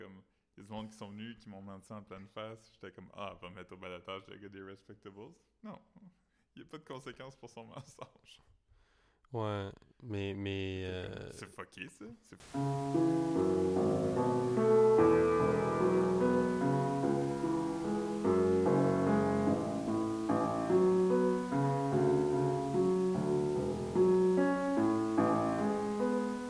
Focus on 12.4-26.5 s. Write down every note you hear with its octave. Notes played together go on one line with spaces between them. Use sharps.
C#3
E3
F#2
G#1
B2
A3
E2
E1
F#3
B3
C#3
C#2
E3
G#3
F#2
F#1
G#3
A1
A2
A1
F#3
B3
C#3
D2
C#3
F#3
D2
E1
F#3
C#4
A2
A1
G#3
B3